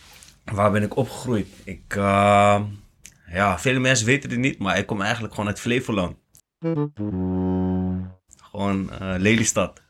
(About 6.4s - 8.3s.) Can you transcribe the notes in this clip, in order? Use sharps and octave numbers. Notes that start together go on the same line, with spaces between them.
E3
D3
G#2
F#2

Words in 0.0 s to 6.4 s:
Waar ben ik opgegroeid? Ik ja, vele mensen weten het niet, maar ik kom eigenlijk gewoon uit Flevoland.